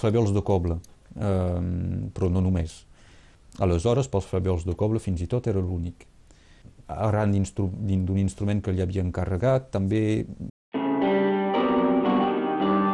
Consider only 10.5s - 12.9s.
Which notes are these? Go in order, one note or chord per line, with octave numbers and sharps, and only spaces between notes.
C#3 A3
G3 D4
F2 F#3 B3 A#4 D5
G2 B2 A#3 D4 F#4
D#3 G4
G2 D4 D5